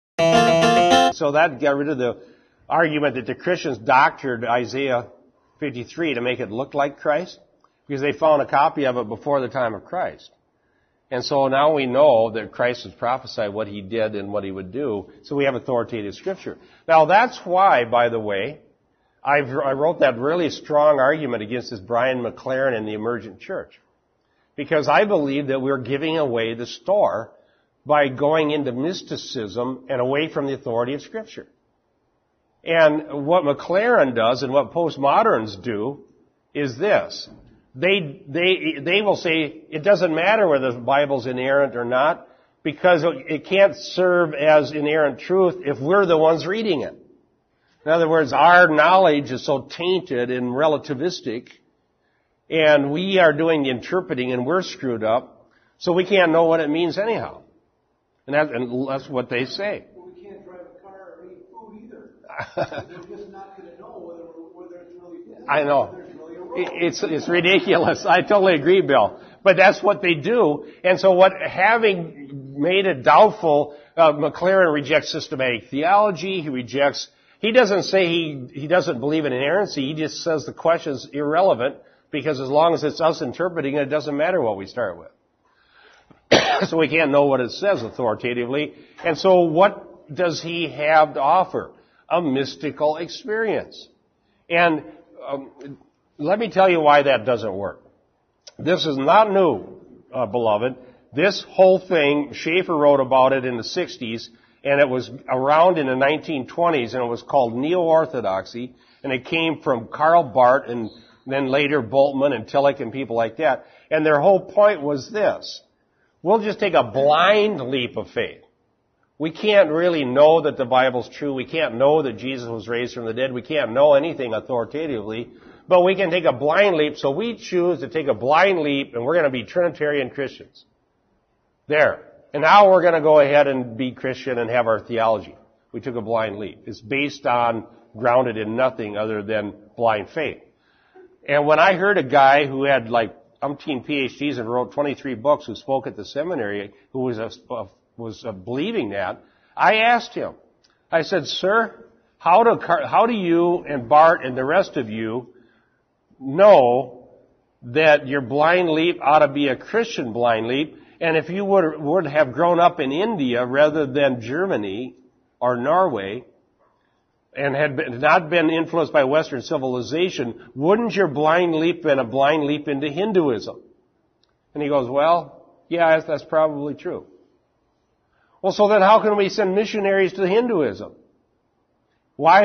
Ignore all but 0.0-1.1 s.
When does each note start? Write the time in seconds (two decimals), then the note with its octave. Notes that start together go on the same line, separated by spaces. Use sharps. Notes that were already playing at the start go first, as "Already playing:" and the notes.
0.19 E3
0.33 A#3 F4 A4
0.47 E3
0.62 A#3 F4 A4
0.77 F3
0.91 C4 F4 A4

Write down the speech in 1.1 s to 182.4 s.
so that got rid of the argument that the Christians doctored Isaiah 53 to make it look like Christ, because they found a copy of it before the time of Christ. And so now we know that Christ has prophesied what he did and what he would do, so we have authoritative scripture. Now that's why, by the way, I've, i wrote that really strong argument against this Brian McLaren and the emergent church. Because I believe that we're giving away the store by going into mysticism and away from the authority of scripture. And what McLaren does and what postmoderns do is this. They, they, they will say it doesn't matter whether the Bible's inerrant or not because it can't serve as inerrant truth if we're the ones reading it. In other words, our knowledge is so tainted and relativistic and we are doing the interpreting and we're screwed up so we can't know what it means anyhow. And, that, and that's what they say. Well, we can't drive a car or eat food either. We're just not going to know whether, whether it's really food I know. It's. It's, ridiculous. I totally agree, Bill. But that's what they do. And so what, having made it doubtful, uh, McLaren rejects systematic theology. He rejects, he doesn't say he, he doesn't believe in inerrancy. He just says the question's irrelevant because as long as it's us interpreting it, it doesn't matter what we start with. so we can't know what it says authoritatively. And so what does he have to offer? A mystical experience. And um, let me tell you why that doesn't work. This is not new, uh, beloved. This whole thing, Schaeffer wrote about it in the 60s, and it was around in the 1920s, and it was called neo-orthodoxy, and it came from Karl Barth and then later Bultmann and Tillich and people like that. And their whole point was this. We'll just take a blind leap of faith. We can't really know that the Bible's true. We can't know that Jesus was raised from the dead. We can't know anything authoritatively. But we can take a blind leap, so we choose to take a blind leap and we're going to be Trinitarian Christians. There. And now we're going to go ahead and be Christian and have our theology. We took a blind leap. It's based on, grounded in nothing other than blind faith. And when I heard a guy who had like umpteen PhDs and wrote 23 books who spoke at the seminary who was a, was a believing that, I asked him, I said, sir, how do, how do you and Barth and the rest of you know that your blind leap ought to be a Christian blind leap? And if you would, would have grown up in India rather than Germany or Norway, and had been, not been influenced by Western civilization, wouldn't your blind leap been a blind leap into Hinduism? And he goes, well, yeah, that's, that's probably true. Well, so then how can we send missionaries to Hinduism? Why